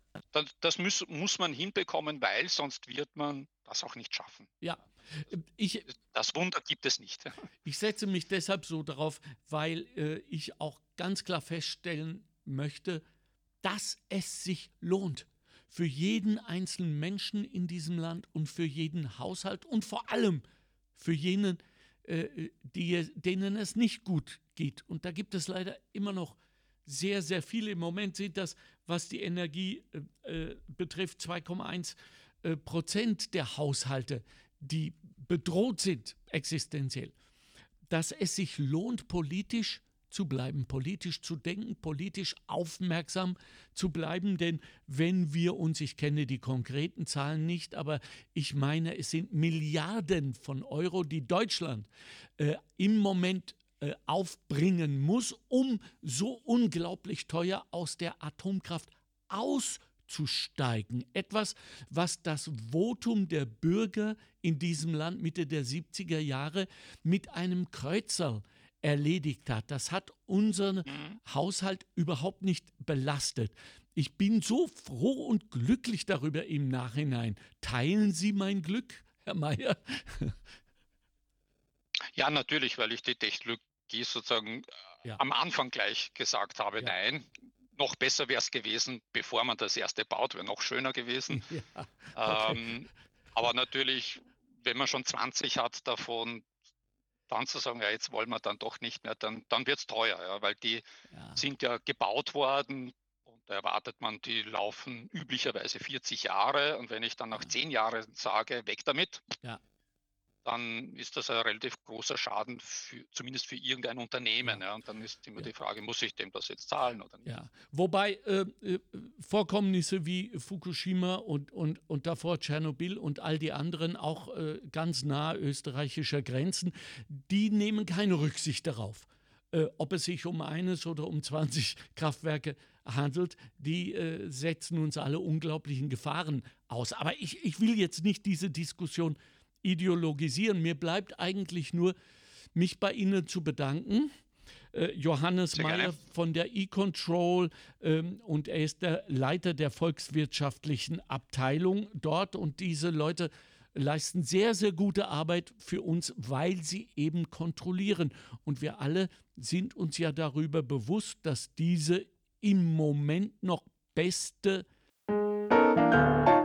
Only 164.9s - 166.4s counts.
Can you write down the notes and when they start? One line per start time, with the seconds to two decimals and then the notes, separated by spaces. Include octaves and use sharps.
165.09 G#3
165.50 B3 C#4 D#4 A4 A#4
165.76 E3 A#3 D4
165.92 D1 D3 B3 F5 F6 G6
166.26 D#4 F4 C#5 A5